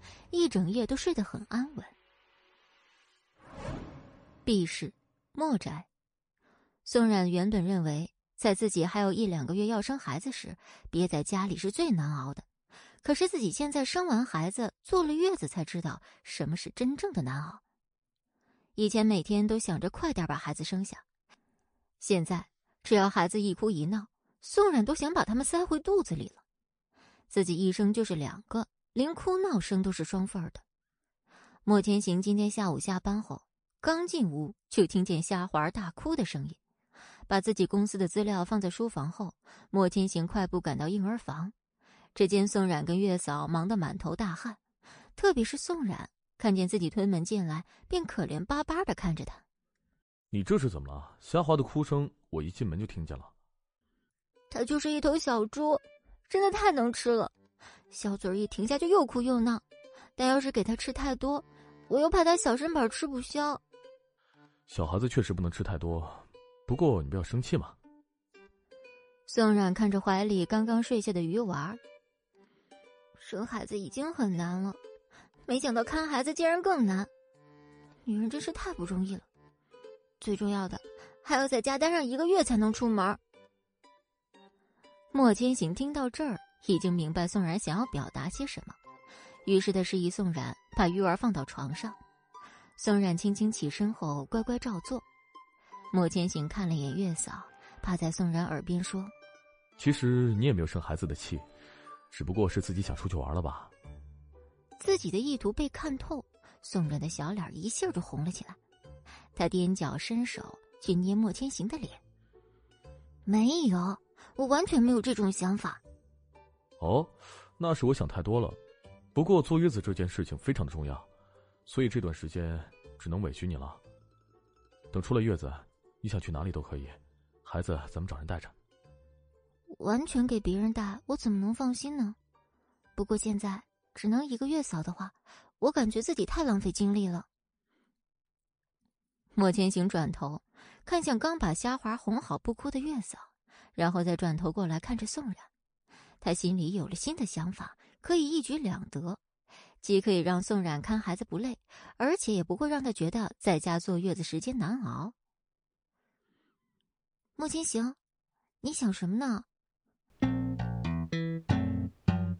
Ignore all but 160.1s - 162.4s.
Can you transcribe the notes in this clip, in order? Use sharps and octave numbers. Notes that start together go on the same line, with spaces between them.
A#1 C4
A#1
E2
E3
A#1 F#2 A3 C4
F#2 F3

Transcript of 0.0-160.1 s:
一整夜都睡得很安稳。B 市，莫宅。宋冉原本认为，在自己还有一两个月要生孩子时，憋在家里是最难熬的。可是自己现在生完孩子，坐了月子，才知道什么是真正的难熬。以前每天都想着快点把孩子生下，现在只要孩子一哭一闹，宋冉都想把他们塞回肚子里了。自己一生就是两个，连哭闹声都是双份儿的。莫天行今天下午下班后，刚进屋就听见夏华大哭的声音。把自己公司的资料放在书房后，莫天行快步赶到婴儿房。只见宋冉跟月嫂忙得满头大汗，特别是宋冉看见自己推门进来，便可怜巴巴的看着他：“你这是怎么了？虾滑的哭声，我一进门就听见了。他就是一头小猪。”真的太能吃了，小嘴一停下就又哭又闹。但要是给他吃太多，我又怕他小身板吃不消。小孩子确实不能吃太多，不过你不要生气嘛。宋冉看着怀里刚刚睡下的鱼丸，生孩子已经很难了，没想到看孩子竟然更难。女人真是太不容易了，最重要的还要在家待上一个月才能出门。莫千行听到这儿，已经明白宋冉想要表达些什么，于是他示意宋冉把鱼儿放到床上。宋冉轻轻起身后，乖乖照做。莫千行看了眼月嫂，趴在宋冉耳边说：“其实你也没有生孩子的气，只不过是自己想出去玩了吧？”自己的意图被看透，宋冉的小脸一下就红了起来。他踮脚伸手去捏莫千行的脸，没有。我完全没有这种想法。哦，那是我想太多了。不过坐月子这件事情非常的重要，所以这段时间只能委屈你了。等出了月子，你想去哪里都可以，孩子咱们找人带着。完全给别人带，我怎么能放心呢？不过现在只能一个月嫂的话，我感觉自己太浪费精力了。莫千行转头看向刚把虾滑哄好不哭的月嫂，然后再转头过来看着宋冉，他心里有了新的想法，可以一举两得，既可以让宋冉看孩子不累，而且也不会让他觉得在家坐月子时间难熬。莫千行，你想什么呢？